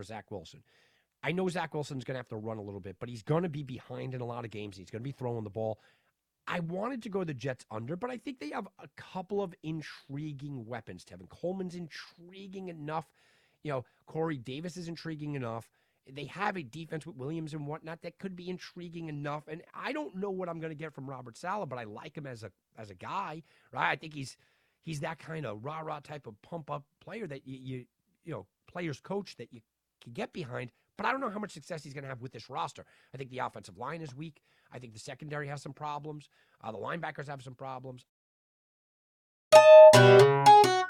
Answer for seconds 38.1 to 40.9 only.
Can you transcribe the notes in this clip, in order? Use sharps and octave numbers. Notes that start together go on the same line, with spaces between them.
D#5 A5
B2 G3 F#4 G4
C#3
G#4
F#4